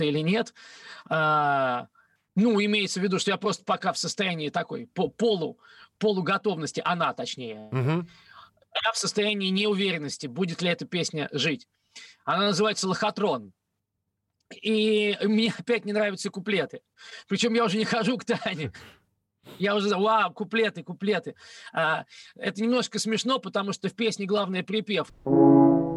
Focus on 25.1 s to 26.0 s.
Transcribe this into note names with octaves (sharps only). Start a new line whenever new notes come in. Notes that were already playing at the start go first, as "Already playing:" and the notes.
C#3 E3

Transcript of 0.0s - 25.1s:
или нет. А, ну, имеется в виду, что я просто пока в состоянии такой по полу, полуготовности, она точнее. Угу. Я в состоянии неуверенности, будет ли эта песня жить. Она называется «Лохотрон». И мне опять не нравятся куплеты. Причем я уже не хожу к Тане. Я уже, вау, куплеты, куплеты. А, это немножко смешно, потому что в песне главное припев.